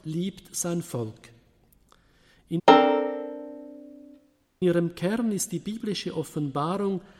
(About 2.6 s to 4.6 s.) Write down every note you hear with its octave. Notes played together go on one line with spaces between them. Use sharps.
C4 D4 A4 A#4 A#5